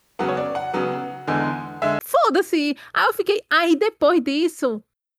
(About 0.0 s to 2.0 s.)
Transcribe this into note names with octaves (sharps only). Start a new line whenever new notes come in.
C#3 F#3 B3 F#5
C#5
D5
F#5
C#3 F#3 B3
E2 D3 G#3
D3 G#3 E5